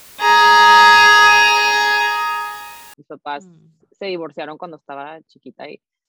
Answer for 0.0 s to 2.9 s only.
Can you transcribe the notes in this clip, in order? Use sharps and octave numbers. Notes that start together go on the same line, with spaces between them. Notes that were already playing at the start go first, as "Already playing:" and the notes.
G#4 A#5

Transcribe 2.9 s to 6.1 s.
Mis papás mm. se divorciaron cuando estaba chiquita y